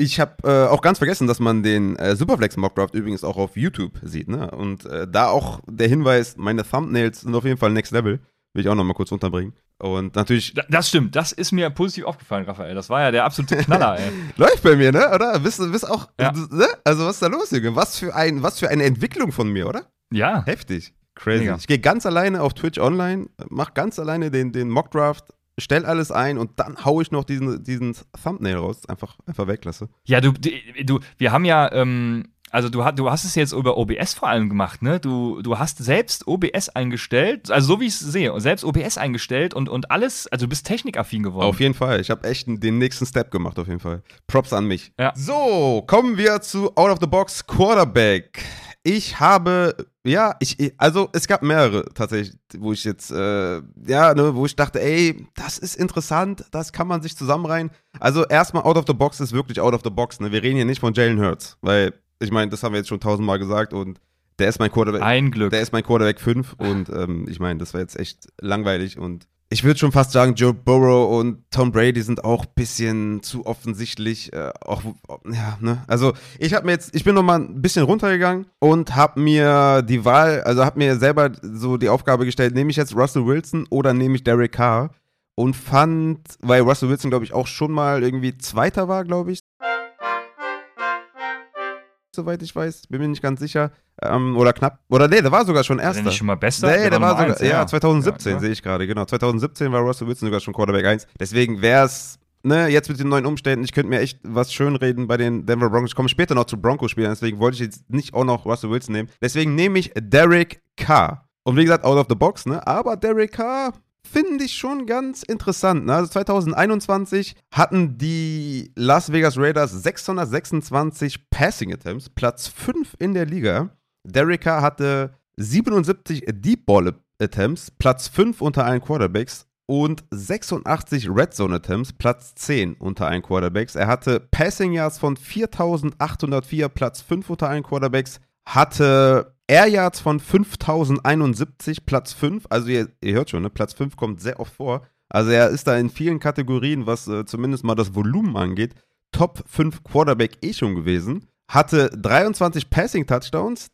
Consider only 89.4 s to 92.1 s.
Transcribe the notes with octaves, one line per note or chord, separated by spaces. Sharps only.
C4 A#4 F5
G3 A#3 F4 D5
D4 G4 C5
A#3 F4 C5 F5
C4 A#4 G5
C4 G4 D5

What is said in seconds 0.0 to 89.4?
Ich habe äh, auch ganz vergessen, dass man den äh, Superflex Mockdraft übrigens auch auf YouTube sieht. Ne? Und äh, da auch der Hinweis, meine Thumbnails sind auf jeden Fall Next Level. Will ich auch noch mal kurz unterbringen. Und natürlich. Das stimmt, das ist mir positiv aufgefallen, Raphael. Das war ja der absolute Knaller, ey. Läuft bei mir, ne? Oder? Bist du bist auch. Ja. Ne? Also, was ist da los, Junge? Was für, ein, was für eine Entwicklung von mir, oder? Ja. Heftig. Crazy. Mega. Ich gehe ganz alleine auf Twitch online, mach ganz alleine den, den Mockdraft, stell alles ein und dann hau ich noch diesen, diesen Thumbnail raus. Einfach, einfach weglasse. Ja, du, du, wir haben ja. Ähm also du, du hast es jetzt über OBS vor allem gemacht, ne? Du, du hast selbst OBS eingestellt, also so wie ich es sehe, selbst OBS eingestellt und, und alles, also du bist technikaffin geworden. Auf jeden Fall. Ich habe echt den nächsten Step gemacht, auf jeden Fall. Props an mich. Ja. So, kommen wir zu Out of the Box Quarterback. Ich habe, ja, ich, also es gab mehrere tatsächlich, wo ich jetzt, äh, ja, ne, wo ich dachte, ey, das ist interessant, das kann man sich zusammenreihen. Also erstmal Out of the Box ist wirklich Out of the Box, ne? Wir reden hier nicht von Jalen Hurts, weil ich meine, das haben wir jetzt schon tausendmal gesagt und der ist mein Quarterback. Ein Glück. Der ist mein Quarterback 5 und ähm, ich meine, das war jetzt echt langweilig und ich würde schon fast sagen, Joe Burrow und Tom Brady sind auch ein bisschen zu offensichtlich. Äh, auch, ja, ne? Also ich habe mir jetzt, ich bin noch mal ein bisschen runtergegangen und habe mir die Wahl, also habe mir selber so die Aufgabe gestellt, nehme ich jetzt Russell Wilson oder nehme ich Derek Carr? Und fand, weil Russell Wilson, glaube ich, auch schon mal irgendwie Zweiter war, glaube ich,